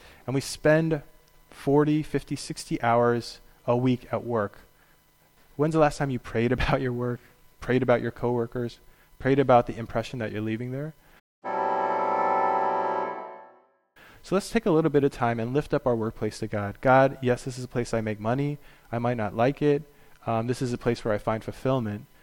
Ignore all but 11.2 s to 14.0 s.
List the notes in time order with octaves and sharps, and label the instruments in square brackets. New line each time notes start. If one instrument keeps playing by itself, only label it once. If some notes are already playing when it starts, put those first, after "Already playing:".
[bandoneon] B2 F#3 G3 C4 E4 A4